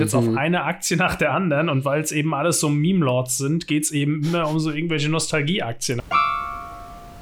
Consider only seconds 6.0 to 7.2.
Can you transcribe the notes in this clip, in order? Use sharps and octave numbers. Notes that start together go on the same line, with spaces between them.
F5 C#6 D6 E6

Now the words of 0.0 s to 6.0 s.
jetzt auf mhm. eine Aktie nach der anderen und weil es eben alles so Meme-Lords sind, geht es eben immer um so irgendwelche Nostalgie-Aktien.